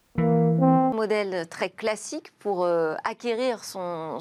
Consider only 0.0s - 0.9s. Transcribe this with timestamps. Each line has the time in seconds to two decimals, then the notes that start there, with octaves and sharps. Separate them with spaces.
0.18 E3 A#3
0.59 C4